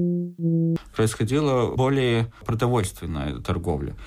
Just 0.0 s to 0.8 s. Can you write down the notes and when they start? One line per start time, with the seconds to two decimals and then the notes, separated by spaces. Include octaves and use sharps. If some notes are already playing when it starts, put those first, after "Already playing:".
Already playing: F3
0.40 E3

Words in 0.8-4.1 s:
происходила более продовольственная торговля.